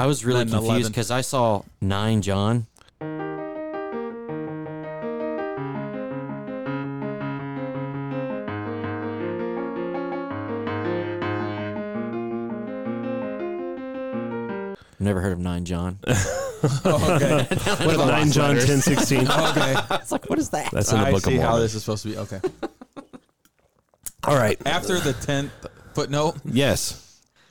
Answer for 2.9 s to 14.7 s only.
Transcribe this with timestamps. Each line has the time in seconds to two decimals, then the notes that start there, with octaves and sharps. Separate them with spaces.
3.01 D#3
3.19 G4
3.38 D#4
3.55 D#4
3.73 G4
3.92 A#3
4.10 A#3
4.29 D#3
4.47 D#3
4.66 D#3
4.83 D#4
5.02 A#3
5.20 D#4
5.38 G4
5.57 C#3
5.75 G#3
5.93 C4
6.11 C#3
6.29 G#3
6.47 C4
6.66 C#3
6.84 C#3
7.02 G#3
7.21 C#3
7.39 C#3
7.56 C4
7.74 C#3
7.94 C#3
8.11 C4
8.30 G#3
8.48 G#2
8.66 A#3
8.84 G#2
9.02 A#3
9.20 F3
9.39 A#3
9.57 C#4
9.76 F3
9.94 C#4
10.12 C#4
10.31 G#2
10.48 A#3
10.67 G#2
10.85 F3
11.03 F3
11.22 G#2
11.40 G#3
11.58 G#3
11.76 G#3
11.94 A#2
12.13 F4
12.31 A#2
12.50 G#3
12.67 C4
12.85 A#2
13.03 C4
13.22 G#3
13.39 F4
13.58 C4
13.77 C4
13.94 C4
14.13 A#2
14.31 A#4
14.49 G3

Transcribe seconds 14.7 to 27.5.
Never heard of nine John. Oh, okay. What about 9 John 10 16? okay. it's like what is that? That's in the I Book of see how Mormon. this is supposed to be. Okay. All right. After the tenth footnote, Yes.